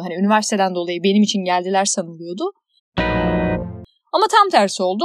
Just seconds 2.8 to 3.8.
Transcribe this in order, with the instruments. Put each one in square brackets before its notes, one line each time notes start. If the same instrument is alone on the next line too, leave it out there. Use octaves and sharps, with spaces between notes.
[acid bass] A#1 [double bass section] F2 A2 F3 [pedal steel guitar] F#3 D#4 B4